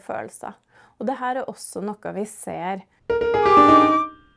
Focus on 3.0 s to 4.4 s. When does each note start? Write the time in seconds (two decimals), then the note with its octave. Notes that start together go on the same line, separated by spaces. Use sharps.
3.10 A#4
3.21 A#4
3.34 G#4
3.46 G4 D6
3.57 D4
3.68 D#4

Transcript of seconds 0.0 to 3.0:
følelser. Og dette er også noe vi ser